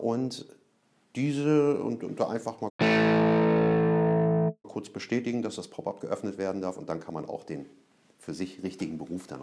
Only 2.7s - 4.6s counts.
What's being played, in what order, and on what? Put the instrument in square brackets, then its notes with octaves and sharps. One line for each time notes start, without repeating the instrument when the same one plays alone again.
[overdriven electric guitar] E3 A3